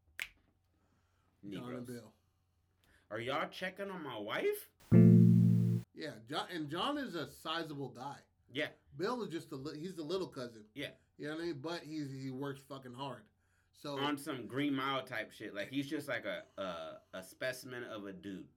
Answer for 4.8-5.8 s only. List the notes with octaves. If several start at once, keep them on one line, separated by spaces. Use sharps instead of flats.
A#2 F3 A3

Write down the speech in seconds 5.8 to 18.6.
Yeah, John and John is a sizable guy. Yeah, Bill is just a li- he's the little cousin. Yeah. You know what I mean? But he's he works fucking hard. So on some Green Mile type shit. Like he's just like a a, a specimen of a dude.